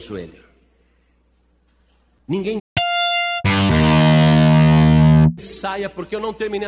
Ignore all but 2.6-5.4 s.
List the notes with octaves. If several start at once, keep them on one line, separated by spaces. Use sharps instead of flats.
F5
G2
D#2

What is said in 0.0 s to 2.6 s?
joelho. Ninguém